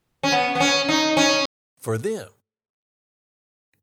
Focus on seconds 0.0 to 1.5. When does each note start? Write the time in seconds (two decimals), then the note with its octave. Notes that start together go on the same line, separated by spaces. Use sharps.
0.23 C#4
0.32 B3
0.55 B3
0.60 C#4
0.89 D#4
1.17 C#4